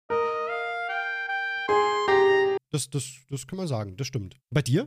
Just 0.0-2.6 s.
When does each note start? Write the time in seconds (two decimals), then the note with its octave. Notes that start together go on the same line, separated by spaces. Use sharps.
0.10 A#4 D#5
0.50 F5
0.89 G5
1.29 G5
1.68 G#4 C6
2.08 G4 A#5